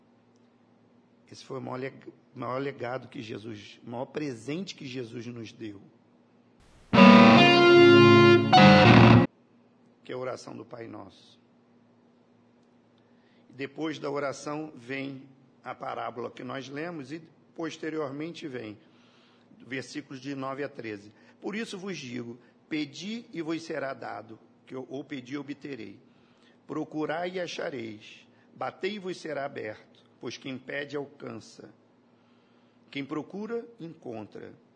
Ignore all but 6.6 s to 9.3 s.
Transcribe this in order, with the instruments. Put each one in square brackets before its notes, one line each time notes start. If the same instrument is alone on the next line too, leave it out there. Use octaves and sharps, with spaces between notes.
[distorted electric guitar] A#2 C#5 [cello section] G3 A#3 B3
[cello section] C#3 [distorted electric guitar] F4
[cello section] A2 C#3
[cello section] D3 G3 [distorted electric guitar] C5 F#5
[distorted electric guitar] D2 A#2 [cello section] F3 C#4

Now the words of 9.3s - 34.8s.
que é a oração do Pai Nosso. Depois da oração vem a parábola que nós lemos e posteriormente vem versículos de 9 a 13. Por isso vos digo: pedi e vos será dado, que eu, ou pedi e obterei. Procurai e achareis. Batei e vos será aberto, pois quem pede alcança. Quem procura, encontra.